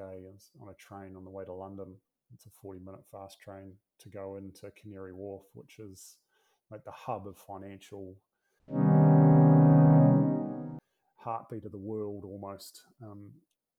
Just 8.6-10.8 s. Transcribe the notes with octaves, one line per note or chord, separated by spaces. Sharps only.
C3 D#3 G3 B3 C#4 D#4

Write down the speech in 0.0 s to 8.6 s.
I was on a train on the way to London. It's a forty minute fast train to go into Canary Wharf, which is like the hub of financial